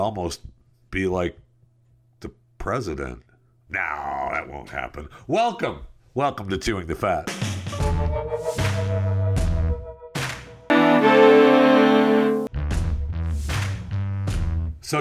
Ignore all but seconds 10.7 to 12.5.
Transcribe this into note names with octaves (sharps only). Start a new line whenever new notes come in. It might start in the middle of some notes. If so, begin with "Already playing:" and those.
Already playing: E3 B3 D4
D3 A3 C4 A4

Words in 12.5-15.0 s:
So